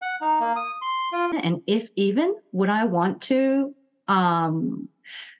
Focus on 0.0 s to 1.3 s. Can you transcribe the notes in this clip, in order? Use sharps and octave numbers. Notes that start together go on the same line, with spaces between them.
F#5
D#4
A#3
D#6
C6
F4